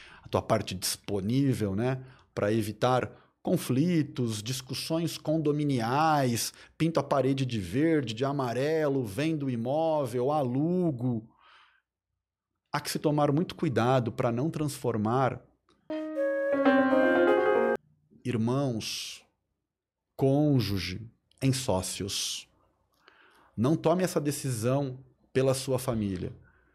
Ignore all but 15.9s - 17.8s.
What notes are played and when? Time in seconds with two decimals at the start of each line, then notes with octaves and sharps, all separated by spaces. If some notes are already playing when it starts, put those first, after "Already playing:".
Already playing: D#4
16.16 C#5
16.53 C#4
16.65 C4
16.78 C#4
16.90 D#4 C5
17.03 F4
17.15 F4
17.27 G#4 C5
17.37 F#4
17.46 G#4
17.55 A#3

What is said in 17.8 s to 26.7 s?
irmãos, cônjuge em sócios. Não tome essa decisão pela sua família.